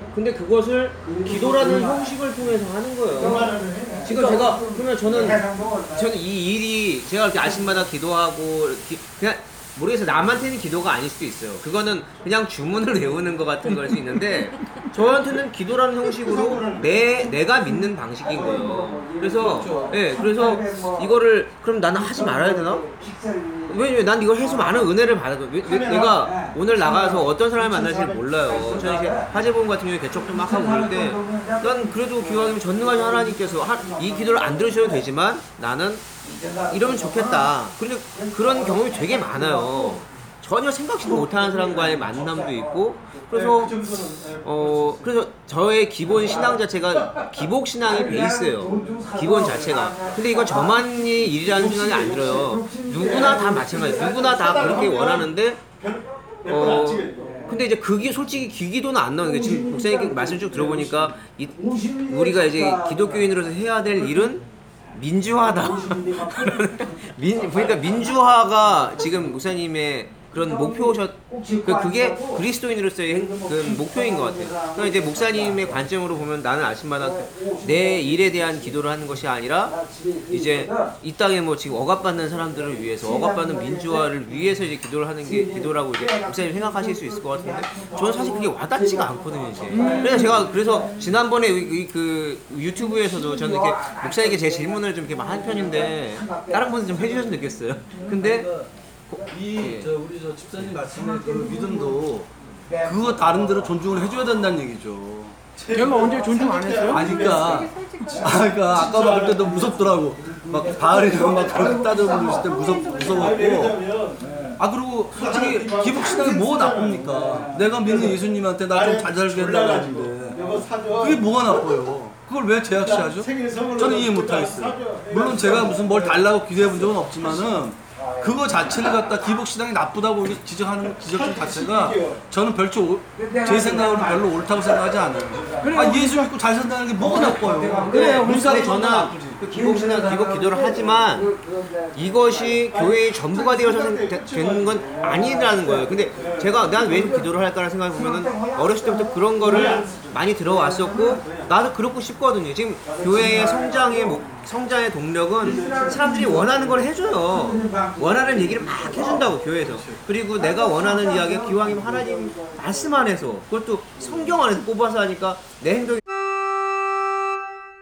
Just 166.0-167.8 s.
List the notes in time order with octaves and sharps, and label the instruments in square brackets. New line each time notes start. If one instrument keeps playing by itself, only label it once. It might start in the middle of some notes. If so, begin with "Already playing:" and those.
[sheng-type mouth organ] G4 E6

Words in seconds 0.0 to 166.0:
근데 그것을 기도라는 형식을 통해서 하는 거예요. 지금 제가 그러면 저는 저는 이 일이 제가 이렇게 아침마다 기도하고 기- 그냥 모르겠어요. 남한테는 기도가 아닐 수도 있어요. 그거는 그냥 주문을 외우는 것 같은 걸 수 있는데 저한테는 기도라는 형식으로 내 내가 믿는 방식인 거예요. 그래서 예, 그래서 이거를 그럼 나는 하지 말아야 되나? 왜냐면 난 이걸 해서 많은 은혜를 받았거든. 왜, 왜, 내가 오늘 나가서 어떤 사람을 만날지 몰라요. 저는 이제 화재보험 같은 경우에 개척도 막 하고 때, 난 그래도 기도하면 전능하신 하나님께서 하- 이 기도를 안 들으셔도 되지만 나는 이러면 좋겠다. 근데 그런 경험이 되게 많아요. 전혀 생각지도 못하는 사람과의 만남도 있고 그래서 어 그래서 저의 기본 신앙 자체가 기복 신앙이 베이스예요. 기본 자체가. 근데 이건 저만의 일이라는 생각이 안 들어요. 누구나 다 마찬가지. 누구나 다 그렇게 원하는데 어 근데 이제 그게 솔직히 기기도는 안 나오는 게 지금 목사님 말씀 쭉 들어보니까 이, 우리가 이제 기독교인으로서 해야 될 일은 민주화다. 민 그러니까 민주화가 지금 목사님의 그런 목표셨 그 그게 그리스도인으로서의 행- 그 목표인 것 같아요. 그러니까 이제 목사님의 관점으로 보면 나는 아침마다 내 일에 대한 기도를 하는 것이 아니라 이제 이 땅에 뭐 지금 억압받는 사람들을 위해서 억압받는 민주화를 위해서 이제 기도를 하는 게 기도라고 이제 목사님 생각하실 수 있을 것 같은데 저는 사실 그게 와닿지가 않거든요 이제. 그래서 제가 그래서 지난번에 그 유튜브에서도 저는 이렇게 목사에게 제 질문을 좀 이렇게 하는 편인데 다른 분들 좀 해주셨으면 좋겠어요. 근데 이 저 우리 저 집사님 말씀에 그 믿음도 그거 다른 데로 존중을 해줘야 된다는 얘기죠. 제가 언제 존중 안 했어요? 아니 그러니까 아 그러니까 아까 막을 때도 무섭더라고. 막 바알이랑 막 그렇게 따져보실 때 무섭 무서웠고. 아 그리고 솔직히 기복 신앙이 뭐가 나쁩니까? 내가 믿는 예수님한테 나 좀 잘 살게 해달라고 하는데 그게 뭐가 나빠요? 그걸 왜 제약시하죠? 저는 이해 못하겠어요. 물론 제가 무슨 뭘 달라고 기도해 본 적은 없지만은 그거 자체를 갖다 기복 신앙이 나쁘다고 이렇게 지적하는 지적 자체가 저는 별로 오- 제 생각으로 별로 옳다고 생각하지 않아요. 아 예수 믿고 잘 산다는 게 뭐가 나빠요? 그래요. 물살이 근데 저는 그 기복 신앙, 기복 기도를 하지만 이것이 교회의 전부가 되어서 되는 건 아니라는 거예요. 근데 제가 난 왜 기도를 할까라는 생각을 보면은 어렸을 때부터 그런 거를 많이 들어왔었고 나도 그렇고 싶거든요. 지금 교회의 성장의 목, 성장의 동력은 사람들이 원하는 걸 해줘요. 원하는 얘기를 막 해준다고 교회에서. 그리고 내가 원하는 이야기가 기왕이면 하나님 말씀 안에서 그것도 성경 안에서 뽑아서 하니까 내 행동이